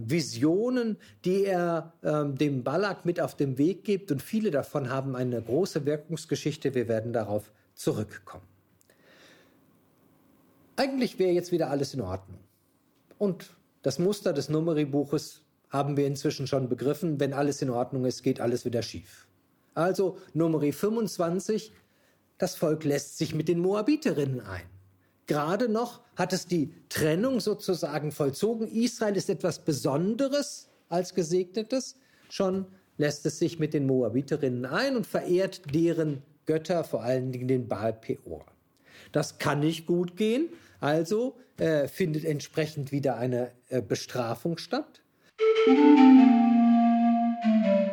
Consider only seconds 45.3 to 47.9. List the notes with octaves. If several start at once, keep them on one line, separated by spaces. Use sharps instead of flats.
A4
A4
C4
D4
C4
A#3
A3
G3